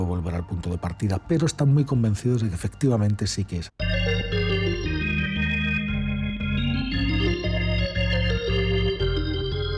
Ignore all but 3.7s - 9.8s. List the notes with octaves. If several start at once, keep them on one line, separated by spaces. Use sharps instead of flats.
G1 G2 F3 D#5
C#5
A#4
G1 G2 F3 G#4
G4
F4
D#2 D#3 D#4
G#3
G3
D#2 D#3 G#3
G1 F2 C#3
G1 F2 C#3 G#3
A#3
C4
A#1 G#2 F3 C#4
D#4
G4
F4
A#1 G#2 F3 D#5
D#5
C#5
A#1 G#2 F3 C#5
C5
A#4
A#1 G#2 F3 G4
G1 F2 C3 G4
D#4
G4
G1 F2 C3 G#4